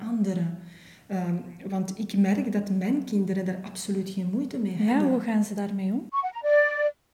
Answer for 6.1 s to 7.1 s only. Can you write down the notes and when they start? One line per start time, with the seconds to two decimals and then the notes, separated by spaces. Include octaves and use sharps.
6.13 C#6
6.23 F#5
6.33 A#5
6.43 D5